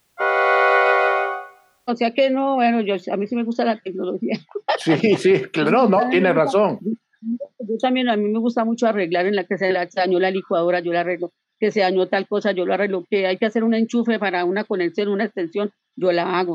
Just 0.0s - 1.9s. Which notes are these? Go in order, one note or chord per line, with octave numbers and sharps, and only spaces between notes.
G4 B4 C#5 D#5 F5 F#5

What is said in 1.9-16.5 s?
O sea que no, bueno, yo, a mí sí me gusta la tecnología. Sí, sí, claro, no, tiene razón. Yo también, a mí me gusta mucho arreglar en la que se dañó la licuadora, yo la arreglo. Que se dañó tal cosa, yo lo arreglo. Que hay que hacer un enchufe para una conexión, una extensión, yo la hago.